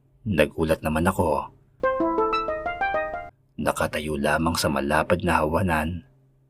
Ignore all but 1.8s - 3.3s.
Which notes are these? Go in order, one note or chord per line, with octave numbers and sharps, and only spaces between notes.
C5
E4
A4
E6
D#5
F5
G5
D#5
F5